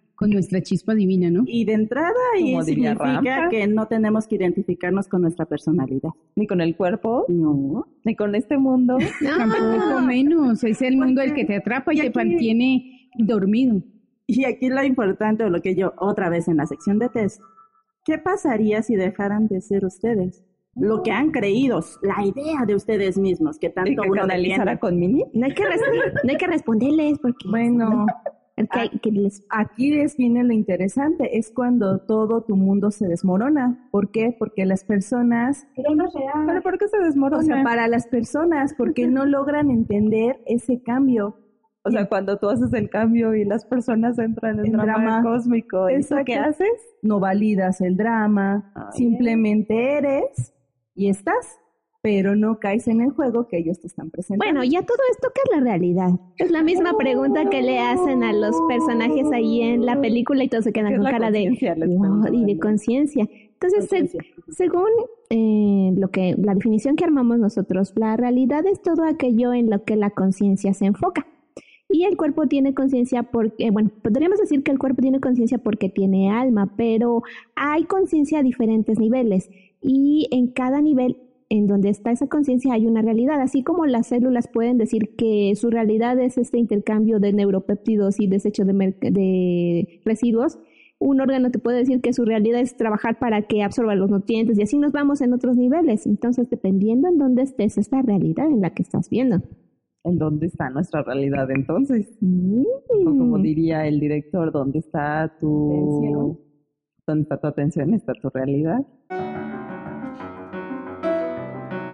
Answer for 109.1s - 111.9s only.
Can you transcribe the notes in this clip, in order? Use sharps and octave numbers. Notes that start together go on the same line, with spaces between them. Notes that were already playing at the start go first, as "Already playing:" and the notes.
Already playing: F#3 F#4 F#5
D2
D2
C3
F#3
D2
C4
F#2
F#2
F#3
C4
F#2
F#3 E4 E5
B3
C2
C3
F#3